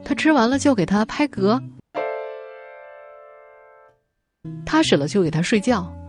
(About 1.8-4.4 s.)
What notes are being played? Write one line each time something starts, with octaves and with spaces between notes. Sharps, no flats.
A4 C5 D5 E5 F5